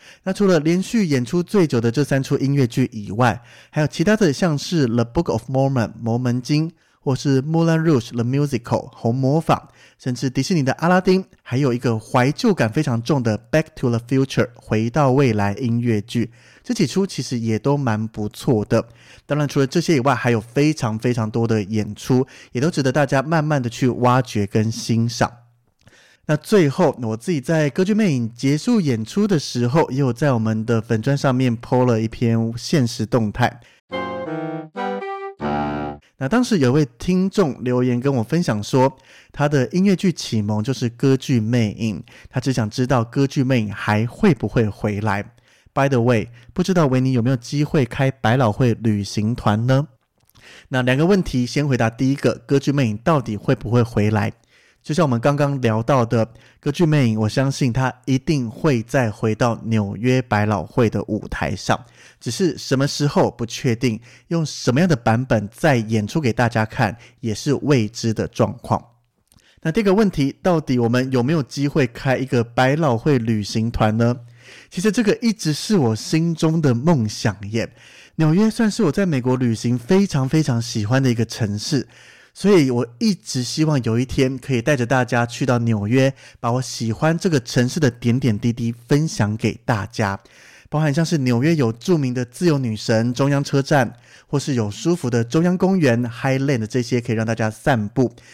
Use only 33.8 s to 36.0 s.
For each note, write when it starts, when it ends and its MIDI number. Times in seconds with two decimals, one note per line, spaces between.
33.92 34.21 42
33.92 34.21 46
33.92 34.21 72
34.26 34.61 51
34.26 34.61 52
34.76 34.97 55
34.76 34.97 59
35.00 35.27 67
35.41 35.91 38
35.41 35.91 46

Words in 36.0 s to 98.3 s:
那当时有位听众留言跟我分享说，他的音乐剧启蒙就是歌剧魅影，他只想知道歌剧魅影还会不会回来。By the way，不知道维尼有没有机会开百老汇旅行团呢？那两个问题，先回答第一个，歌剧魅影到底会不会回来？就像我们刚刚聊到的歌剧魅影，我相信它一定会再回到纽约百老汇的舞台上，只是什么时候不确定，用什么样的版本再演出给大家看，也是未知的状况。那第二个问题，到底我们有没有机会开一个百老汇旅行团呢？其实这个一直是我心中的梦想耶。纽约算是我在美国旅行非常非常喜欢的一个城市，所以我一直希望有一天可以带着大家去到纽约，把我喜欢这个城市的点点滴滴分享给大家。包含像是纽约有著名的自由女神中央车站，或是有舒服的中央公园 Highland 这些可以让大家散步，